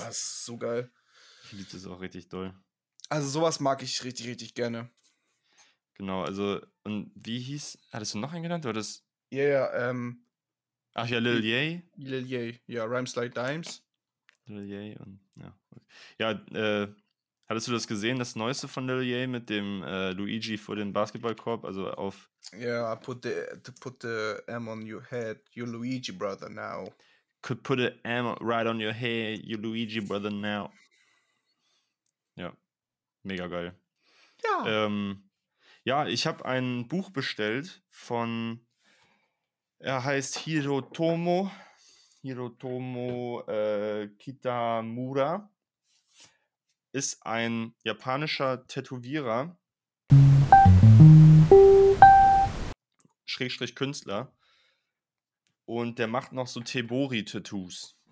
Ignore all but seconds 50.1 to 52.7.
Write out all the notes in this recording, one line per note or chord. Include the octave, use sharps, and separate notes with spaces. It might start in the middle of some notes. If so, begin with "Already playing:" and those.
C#3
G5
F#2
A2
D#3
G4
G5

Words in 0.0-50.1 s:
Boah, das ist so geil. Ich liebe das auch richtig doll. Also sowas mag ich richtig, richtig gerne. Genau, also, und wie hieß, hattest du noch einen genannt, oder das? Ja, yeah, ähm. Ach ja, Lil Yay? Lil Yay, ja, Rhymes Like Dimes. Lil Yay und ja. Ja, äh, hattest du das gesehen, das Neueste von Lil Yay mit dem äh, Luigi vor dem Basketballkorb, also auf. Ja, yeah, put the to put the M on your head, your Luigi brother now. Could put a M right on your head, your Luigi brother now. Ja, mega geil. Ja. Ähm, ja, ich habe ein Buch bestellt von, er heißt Hirotomo Hirotomo äh, Kitamura ist ein japanischer Tätowierer,